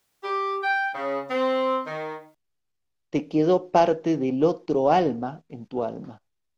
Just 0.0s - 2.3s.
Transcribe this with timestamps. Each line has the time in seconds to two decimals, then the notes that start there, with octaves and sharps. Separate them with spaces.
0.24 G4
0.63 G5
0.94 C#3
1.30 C4
1.86 D#3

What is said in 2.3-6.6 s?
te quedó parte del otro alma en tu alma.